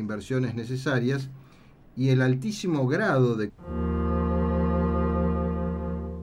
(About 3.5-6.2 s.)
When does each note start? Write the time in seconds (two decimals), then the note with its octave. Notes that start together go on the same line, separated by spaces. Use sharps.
3.62 D#2 F3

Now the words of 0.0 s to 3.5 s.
inversiones necesarias y el altísimo grado de